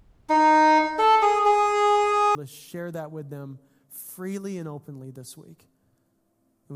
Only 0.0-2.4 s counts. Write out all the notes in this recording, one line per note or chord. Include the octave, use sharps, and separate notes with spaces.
D#4
A4
G#4
G#4